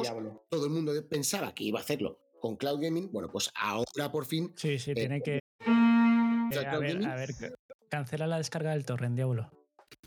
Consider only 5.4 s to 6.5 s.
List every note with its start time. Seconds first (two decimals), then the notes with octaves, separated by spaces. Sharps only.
5.62 A#3